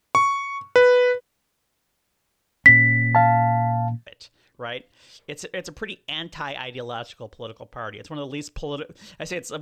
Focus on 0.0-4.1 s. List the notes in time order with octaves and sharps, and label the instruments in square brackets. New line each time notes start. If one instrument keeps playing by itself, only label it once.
[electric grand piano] C#6
B4
[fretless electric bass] A#2 C#4 [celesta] B6
[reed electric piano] F5 A5